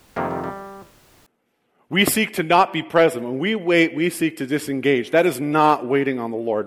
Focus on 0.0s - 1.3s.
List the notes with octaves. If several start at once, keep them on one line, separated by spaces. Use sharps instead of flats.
F2 C3 D#3 A#3
G3
G3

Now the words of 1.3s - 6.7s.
we seek to not be present. When we wait, we seek to disengage. That is not waiting on the Lord.